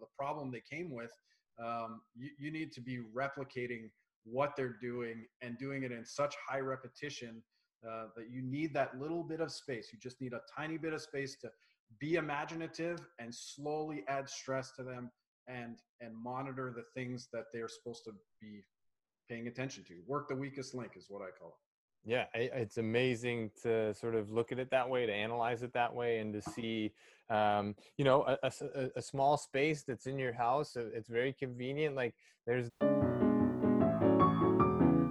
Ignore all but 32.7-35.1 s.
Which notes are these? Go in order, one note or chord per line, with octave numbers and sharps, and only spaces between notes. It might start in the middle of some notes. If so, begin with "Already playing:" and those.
C#3 G#3 D4 D5
B1
B2 G#3 D4
B1
B2 G#3 D4
A1 E5
A2 F#3 C#4 D5
A1 C#6
A2 F#3 C#4
E1 D6
E2 C#3 E3 B3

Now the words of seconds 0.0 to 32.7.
the problem they came with um, you, you need to be replicating what they're doing and doing it in such high repetition uh, that you need that little bit of space. You just need a tiny bit of space to be imaginative and slowly add stress to them and and monitor the things that they're supposed to be paying attention to. Work the weakest link is what I call it. Yeah, it's amazing to sort of look at it that way, to analyze it that way, and to see, um, you know, a, a, a, small space that's in your house. It's very convenient. Like there's